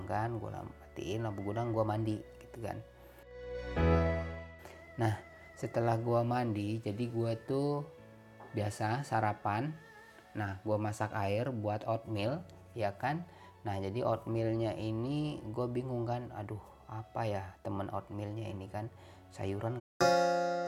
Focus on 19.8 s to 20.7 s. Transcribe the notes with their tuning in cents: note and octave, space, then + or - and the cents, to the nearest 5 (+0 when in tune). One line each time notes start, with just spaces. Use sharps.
F3 +0 C#4 +0